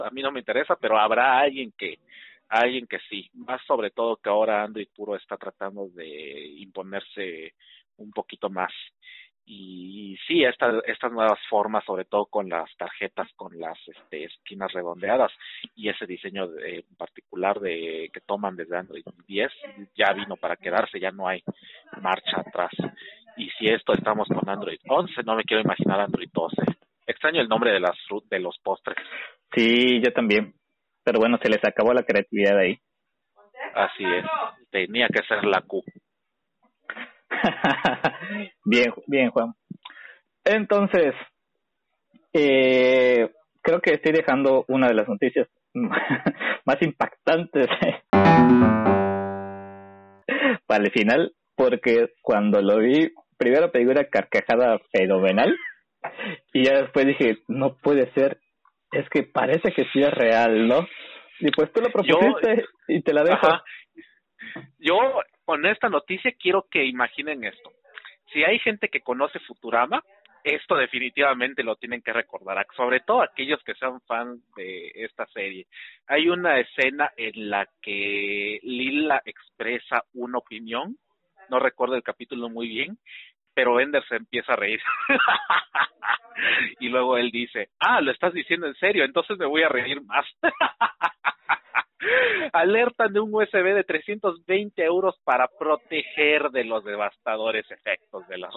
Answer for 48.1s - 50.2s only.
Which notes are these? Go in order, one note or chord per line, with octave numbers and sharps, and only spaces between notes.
G2
E3
B2
B2
A2
G2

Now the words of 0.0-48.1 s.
A mí no me interesa, pero habrá alguien que alguien que sí, más sobre todo que ahora Android puro está tratando de imponerse un poquito más. Y sí, estas estas nuevas formas, sobre todo con las tarjetas, con las este, esquinas redondeadas y ese diseño de, en particular de que toman desde Android 10, ya vino para quedarse, ya no hay marcha atrás. Y si esto estamos con Android 11, no me quiero imaginar Android 12. Extraño el nombre de las de los postres. Sí, yo también. Pero bueno, se les acabó la creatividad ahí. Así es. Tenía que ser la Q. bien, bien, Juan. Entonces, eh, creo que estoy dejando una de las noticias más impactantes